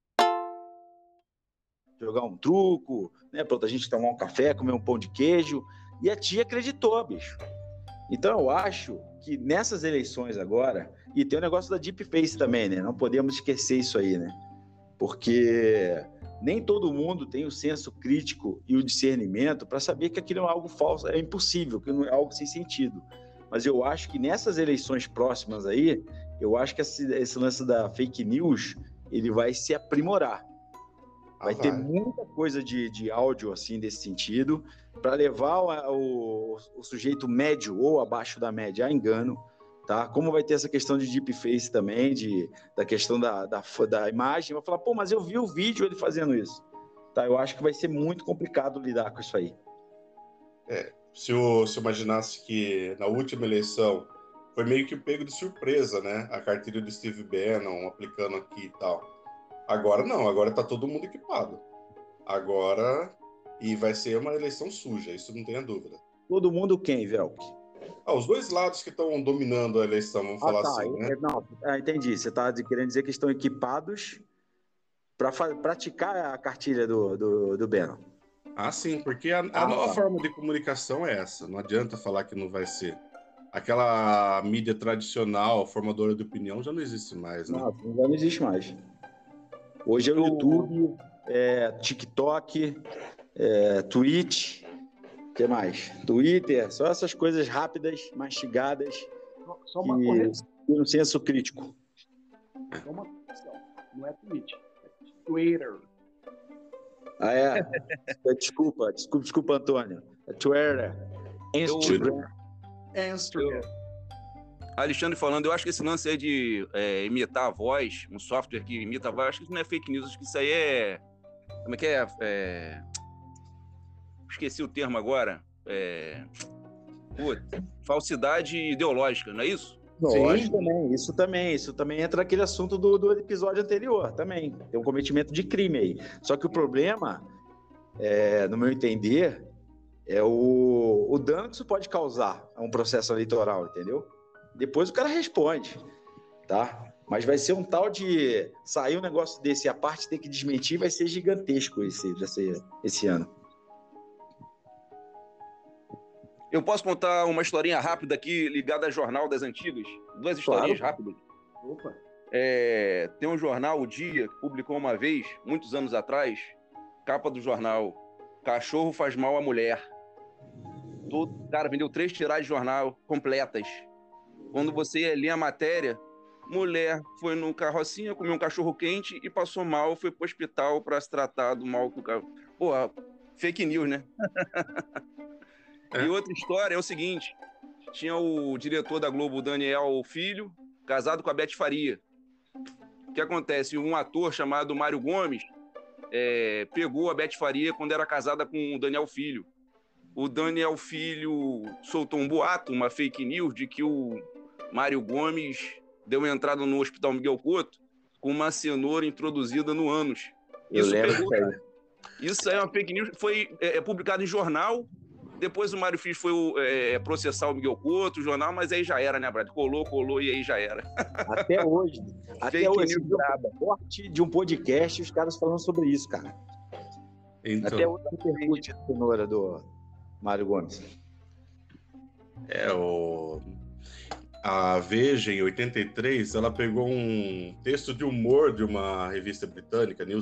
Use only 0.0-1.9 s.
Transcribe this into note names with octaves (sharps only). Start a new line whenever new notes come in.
F4 A4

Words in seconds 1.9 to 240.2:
jogar um truco, né, pra outra gente tomar um café, comer um pão de queijo. E a tia acreditou, bicho. Então eu acho que nessas eleições agora, e tem o negócio da Deep Face também, né? Não podemos esquecer isso aí, né? Porque nem todo mundo tem o senso crítico e o discernimento para saber que aquilo é algo falso, é impossível, que não é algo sem sentido. Mas eu acho que nessas eleições próximas aí, eu acho que esse, esse lance da fake news ele vai se aprimorar. Ah, vai, vai, ter muita coisa de, de áudio assim desse sentido para levar o, o, o, sujeito médio ou abaixo da média a engano, tá? Como vai ter essa questão de deepface também, de, da questão da, da, da imagem, vai falar, pô, mas eu vi o vídeo ele fazendo isso. Tá, eu acho que vai ser muito complicado lidar com isso aí. É, se eu, se eu imaginasse que na última eleição foi meio que pego de surpresa, né? A cartilha do Steve Bannon aplicando aqui e tal. Agora não, agora tá todo mundo equipado. Agora. E vai ser uma eleição suja, isso não tenha dúvida. Todo mundo quem, Velk? Ah, os dois lados que estão dominando a eleição, vamos ah, falar tá. assim, né? Não, ah, entendi. Você está querendo dizer que estão equipados para praticar a cartilha do, do, do Bannon. Ah, sim, porque a, a ah, nova tá. forma de comunicação é essa. Não adianta falar que não vai ser. Aquela mídia tradicional, formadora de opinião, já não existe mais, né? Não, já não existe mais. Hoje é o YouTube, é TikTok, é Twitch, o que mais? Twitter, só essas coisas rápidas, mastigadas, só uma correção. um senso crítico. Só uma correção. Não é Twitch, é Twitter. Ah, é? é? desculpa, desculpa, desculpa, Antônio. É Twitter. Instagram. Instagram. Alexandre falando, eu acho que esse lance aí de é, imitar a voz, um software que imita a voz, acho que isso não é fake news, acho que isso aí é. Como é que é? é... Esqueci o termo agora. É... Puta, falsidade ideológica, não é isso? Sim, isso também, isso também, isso também entra naquele assunto do, do episódio anterior também. Tem um cometimento de crime aí. Só que o problema, é, no meu entender, é o, o dano que isso pode causar a um processo eleitoral, entendeu? Depois o cara responde, tá? Mas vai ser um tal de sair um negócio desse e a parte ter que desmentir vai ser gigantesco esse, esse, esse ano. Eu posso contar uma historinha rápida aqui ligada a jornal das antigas? Duas historinhas claro. rápidas. Opa. É, tem um jornal, O Dia, que publicou uma vez, muitos anos atrás, capa do jornal, Cachorro faz mal à mulher. Todo, cara, vendeu três tiragens de jornal completas. Quando você lê a matéria, mulher foi no carrocinha, comeu um cachorro quente e passou mal, foi pro hospital para se tratar do mal que o carro. Pô, fake news, né? é. E outra história é o seguinte: tinha o diretor da Globo, Daniel Filho, casado com a Beth Faria. O que acontece? Um ator chamado Mário Gomes é, pegou a Beth Faria quando era casada com o Daniel Filho. O Daniel Filho soltou um boato, uma fake news, de que o Mário Gomes deu uma entrada no Hospital Miguel Couto com uma cenoura introduzida no ânus. Eu isso lembro pegou, Isso aí é uma fake news, foi é, é publicado em jornal. Depois o Mário Filho foi é, processar o Miguel Couto, o jornal, mas aí já era, né, Brad? Colou, colou e aí já era. Até hoje. até hoje. Um corte de um podcast os caras falando sobre isso, cara. Então, até hoje repercute a cenoura do Mário Gomes. É, o a Veja, em 83, ela pegou um texto de humor de uma revista britânica, New